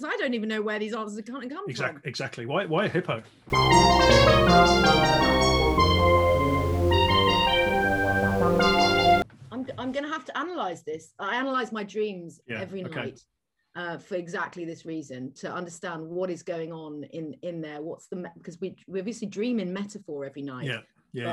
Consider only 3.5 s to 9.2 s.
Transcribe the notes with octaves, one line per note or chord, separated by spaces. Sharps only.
C2 C6
F3 A#5
C2 C6
C5
A#2 C#5
C2 D#5
F3 F5
C2 F5
D#3 G5
C2 A#5
C3 C#6
C2 C#6
D#3
F2 C6
F3
F2
C#3
F2
F3
G2 A#5
G2 C6
F3 A#5
F3 G5
G2
G2
G2
G2
F3
F3 F5
G2 F5
G2 F5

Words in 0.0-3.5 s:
I don't even know where these answers are coming exactly, from. Exactly. Why why a hippo?